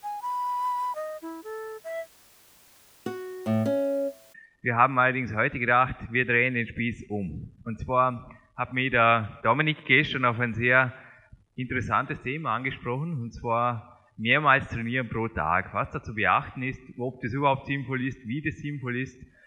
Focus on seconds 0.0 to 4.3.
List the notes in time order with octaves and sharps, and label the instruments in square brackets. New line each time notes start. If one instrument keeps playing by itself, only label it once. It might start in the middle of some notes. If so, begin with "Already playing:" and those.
[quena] G#5
B5
D#5
E4
A4
E5
[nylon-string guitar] F#4
A2
C#4